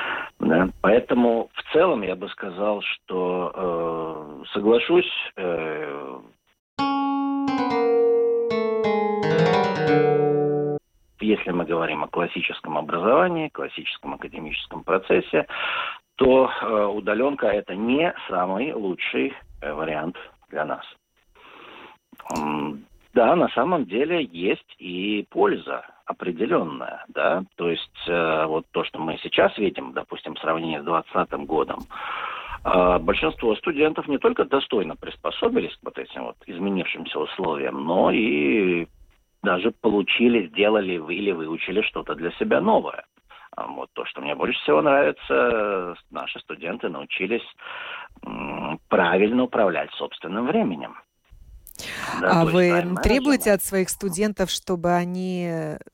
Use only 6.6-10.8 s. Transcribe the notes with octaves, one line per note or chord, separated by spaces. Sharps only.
C#4
C4
B3
A#3
A3
G#3
D#3
E3
F3
F#3
G3
F#3
D#3
D3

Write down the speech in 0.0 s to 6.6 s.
Да. Поэтому в целом я бы сказал, что э, соглашусь, э,